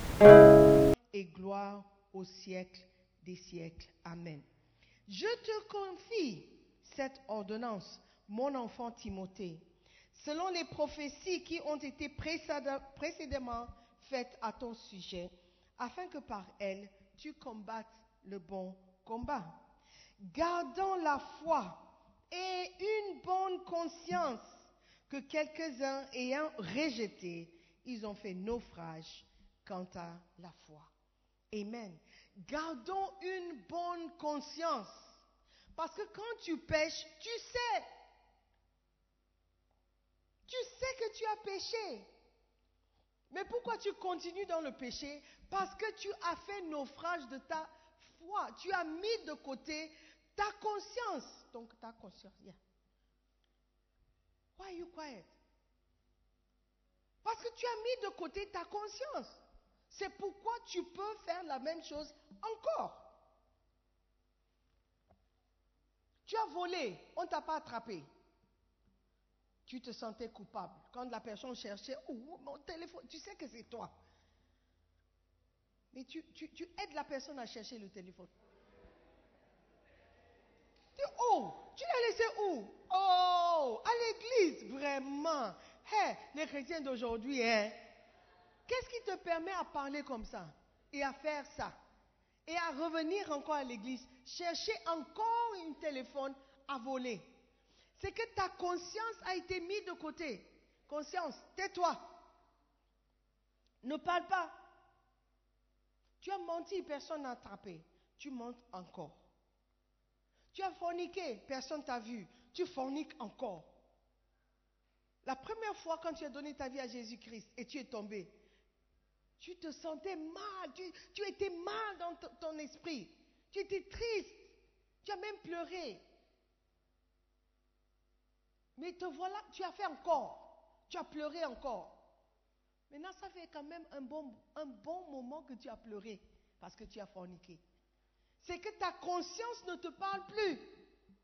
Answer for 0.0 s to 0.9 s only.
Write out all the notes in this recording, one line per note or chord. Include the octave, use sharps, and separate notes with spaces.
C#3 G#3 E4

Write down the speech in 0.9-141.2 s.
et gloire au siècle des siècles. Amen. Je te confie cette ordonnance, mon enfant Timothée, selon les prophéties qui ont été précédemment faites à ton sujet, afin que par elles tu combattes le bon combat. Gardant la foi et une bonne conscience que quelques-uns ayant rejeté, ils ont fait naufrage quant à la foi. Amen. Gardons une bonne conscience. Parce que quand tu pêches, tu sais. Tu sais que tu as péché. Mais pourquoi tu continues dans le péché? Parce que tu as fait naufrage de ta foi. Tu as mis de côté ta conscience. Donc ta conscience, yeah. Why are you quiet? Parce que tu as mis de côté ta conscience. C'est pourquoi tu peux faire la même chose encore. Tu as volé, on ne t'a pas attrapé. Tu te sentais coupable. Quand la personne cherchait, oh, mon téléphone, tu sais que c'est toi. Mais tu, aides la personne à chercher le téléphone. Tu, oh, tu l'as laissé où? Oh, à l'église, vraiment. Les chrétiens d'aujourd'hui, hein. Qu'est-ce qui te permet à parler comme ça et à faire ça et à revenir encore à l'église, chercher encore un téléphone à voler? C'est que ta conscience a été mise de côté. Conscience, tais-toi. Ne parle pas. Tu as menti, personne n'a attrapé. Tu mentes encore. Tu as forniqué, personne t'a vu. Tu forniques encore. La première fois quand tu as donné ta vie à Jésus-Christ et tu es tombé, tu te sentais mal, tu, étais mal dans ton esprit, tu étais triste, tu as même pleuré. Mais te voilà, tu as fait encore, tu as pleuré encore. Maintenant, ça fait quand même un bon, moment que tu as pleuré parce que tu as forniqué. C'est que ta conscience ne te parle plus.